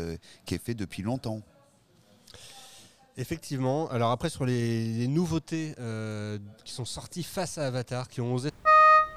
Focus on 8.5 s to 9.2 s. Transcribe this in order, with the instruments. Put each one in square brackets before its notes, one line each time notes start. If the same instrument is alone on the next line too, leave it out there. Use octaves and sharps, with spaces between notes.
[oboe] D#5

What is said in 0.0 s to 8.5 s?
qui est fait depuis longtemps. Effectivement. Alors après sur les, nouveautés euh, qui sont sorties face à Avatar, qui ont osé